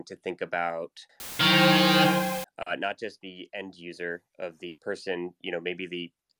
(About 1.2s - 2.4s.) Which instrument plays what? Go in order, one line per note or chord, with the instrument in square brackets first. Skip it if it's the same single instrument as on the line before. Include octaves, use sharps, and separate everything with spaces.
[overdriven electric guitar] D#3 [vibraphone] F#3 E4 C#6 [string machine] C5 G5 G#5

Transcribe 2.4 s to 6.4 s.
uh, not just the end user of the person, you know, maybe the